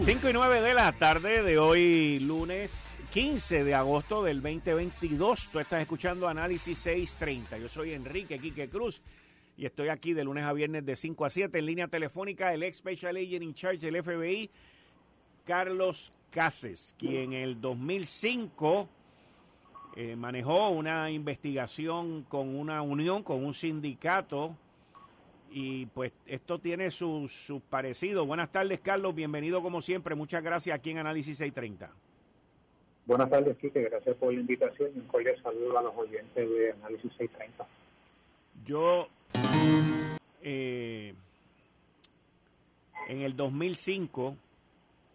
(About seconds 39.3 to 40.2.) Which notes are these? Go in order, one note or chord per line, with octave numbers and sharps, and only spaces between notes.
B2
C3
D#3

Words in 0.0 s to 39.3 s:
5 y 9 de la tarde de hoy, lunes 15 de agosto del 2022. Tú estás escuchando Análisis 630. Yo soy Enrique Quique Cruz y estoy aquí de lunes a viernes de 5 a 7 en línea telefónica el ex Special Agent in Charge del FBI, Carlos Cases, quien en el 2005 eh, manejó una investigación con una unión, con un sindicato, y pues esto tiene sus su parecidos. Buenas tardes, Carlos, bienvenido como siempre, muchas gracias aquí en Análisis 630. Buenas tardes, Kike, gracias por la invitación y un cordial saludo a los oyentes de Análisis 630. Yo,